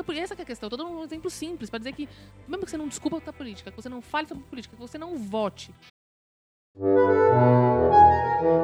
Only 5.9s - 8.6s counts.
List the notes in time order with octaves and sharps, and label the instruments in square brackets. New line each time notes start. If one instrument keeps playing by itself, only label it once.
[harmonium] G2
B4
A4
B2
E2
G#5
A#5
A#4
E3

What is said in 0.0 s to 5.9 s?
política. Essa que é a questão. Tô dando um exemplo simples pra dizer que, mesmo que você não desculpa da política, que você não fale sobre política, que você não vote,